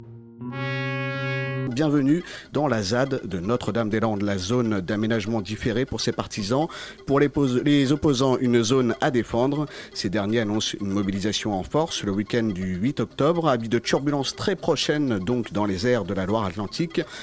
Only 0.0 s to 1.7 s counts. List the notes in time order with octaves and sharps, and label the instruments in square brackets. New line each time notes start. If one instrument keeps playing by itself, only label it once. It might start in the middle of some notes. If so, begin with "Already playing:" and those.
Already playing: [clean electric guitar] A#2
B2
[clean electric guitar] C3 [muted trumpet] C#4
[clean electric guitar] C3
C3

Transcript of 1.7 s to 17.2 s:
bienvenue dans la ZAD de Notre-Dame-des-Landes, la zone d'aménagement différé pour ses partisans. Pour les, pos- les opposants, une zone à défendre. Ces derniers annoncent une mobilisation en force le week-end du 8 octobre, avis de turbulences très prochaines donc dans les airs de la Loire-Atlantique.